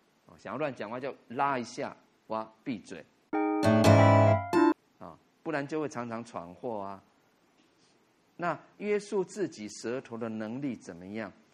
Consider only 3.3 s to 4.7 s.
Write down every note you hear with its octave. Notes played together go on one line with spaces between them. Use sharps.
D#4 G#4 G5
A2 D4
G#2 E3 C#4 E4 D5 F5
E5 G5 B5
F5
D4 E4 F4 A5